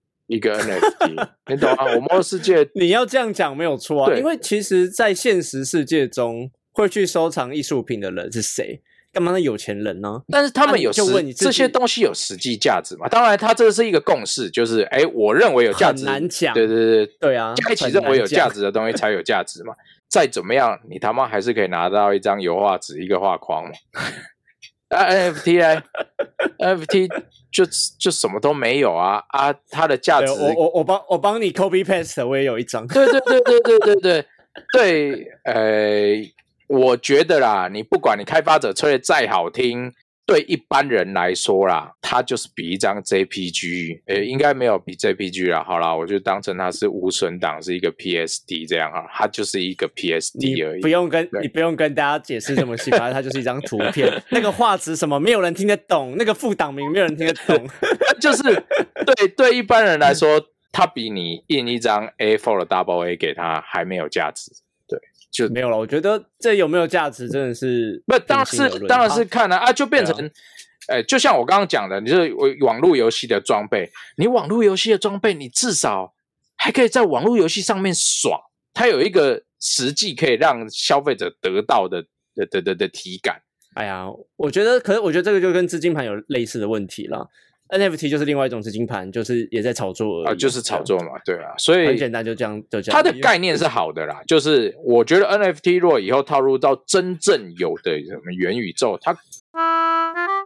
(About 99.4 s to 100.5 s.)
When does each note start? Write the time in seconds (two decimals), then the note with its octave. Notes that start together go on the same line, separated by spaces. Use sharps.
99.57 E4
100.16 F4
100.27 G4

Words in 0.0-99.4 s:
一个 NFT， 你懂吗？我魔兽世界 你要这样讲没有错啊，因为其实，在现实世界中，会去收藏艺术品的人是谁？干嘛那有钱人呢？但是他们有实、问你这些东西有实际价值吗？当然，它这是一个共识，就是哎，我认为有价值，很难讲对对对，对啊，加一起很认为有价值的东西才有价值嘛。再怎么样，你他妈还是可以拿到一张油画纸、一个画框嘛。啊，NFT 呢？NFT 就就什么都没有啊啊！它的价值，我我我帮我帮你 copy paste，我也有一张。对对对对对对对对，呃，我觉得啦，你不管你开发者吹的再好听，对一般人来说啦，它就是比一张 JPG，诶，应该没有比 JPG 啦。好啦，我就当成它是无损档，是一个 PSD 这样啊，它就是一个 PSD 而已不。用跟你不用跟大家解释这么细，反正它就是一张图片，那个画质什么没有人听得懂，那个副档名没有人听得懂。就是对对一般人来说，它比你印一张 A4 的 Double A 给他还没有价值。对，就没有了，我觉得这有没有价值真的是不，当然是当然是看了啊就变成，呃，就像我刚刚讲的，你就是网络游戏的装备，你网络游戏的装备，你至少还可以在网络游戏上面爽，它有一个实际可以让消费者得到的的的的的体感。哎呀，我觉得，可是我觉得这个就跟资金盘有类似的问题了。NFT 就是另外一种资金盘，就是也在炒作而已，啊，就是炒作嘛，对啊，所以很简单，就这样，就这样。它的概念是好的啦，就是我觉得 NFT 如果以后套入到真正有的什么元宇宙，它